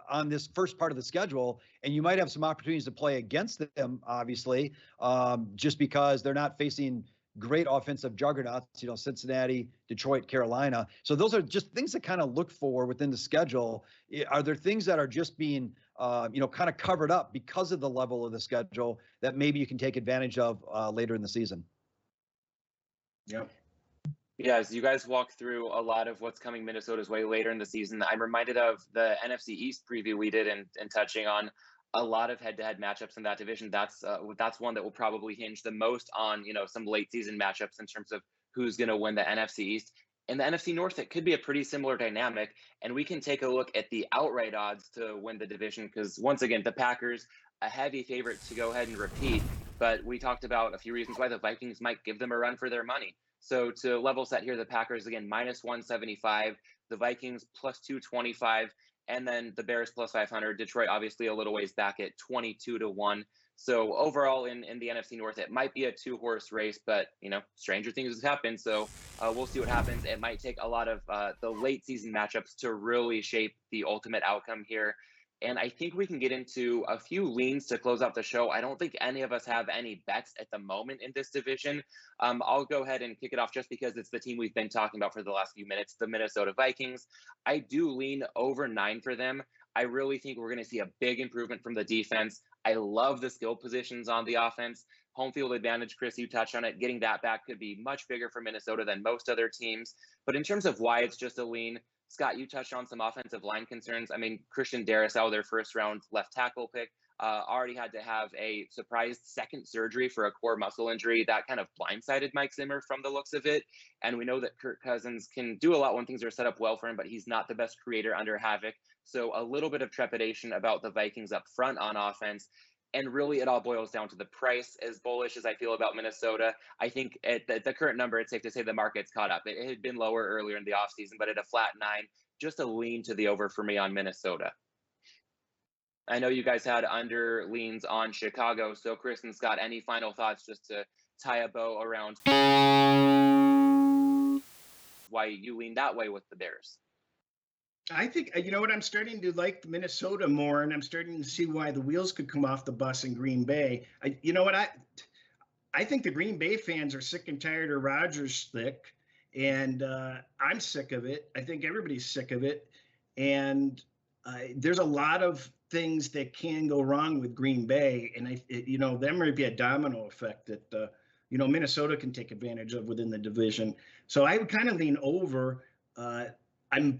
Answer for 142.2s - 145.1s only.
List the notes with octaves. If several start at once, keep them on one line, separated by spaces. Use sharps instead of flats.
C#4 G#4